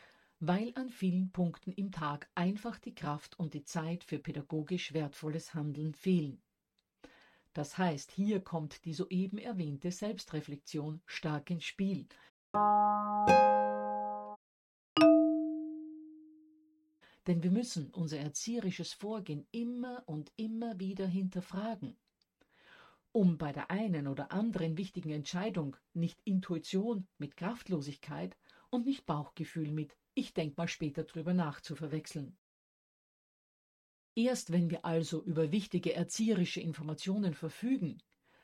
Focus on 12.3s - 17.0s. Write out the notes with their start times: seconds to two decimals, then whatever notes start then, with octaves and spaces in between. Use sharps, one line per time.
12.54 G#3
13.27 C5 G#5
14.97 D#4 E5